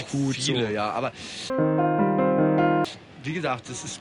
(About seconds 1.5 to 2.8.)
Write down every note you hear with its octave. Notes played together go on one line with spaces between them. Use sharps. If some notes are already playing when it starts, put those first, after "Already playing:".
Already playing: C4
D#3
F4
G3
C4
D#3
F4